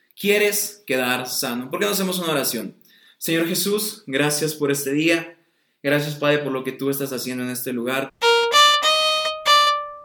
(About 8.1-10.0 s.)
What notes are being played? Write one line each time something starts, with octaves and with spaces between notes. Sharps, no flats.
A#4
D5
D#5
D5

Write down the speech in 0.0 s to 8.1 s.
¿quieres quedar sano? ¿Por qué no hacemos una oración? Señor Jesús, gracias por este día. Gracias, Padre, por lo que tú estás haciendo en este lugar.